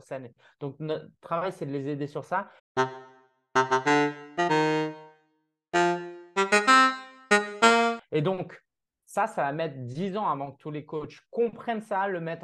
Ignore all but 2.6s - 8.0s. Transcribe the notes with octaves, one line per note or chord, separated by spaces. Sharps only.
C3
C3
C3
D3
F3
D#3
F3
G3
G#3
C4
G#3
A#3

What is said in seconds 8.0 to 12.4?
Et donc, ça, ça va mettre 10 ans avant que tous les coachs comprennent ça, le mettent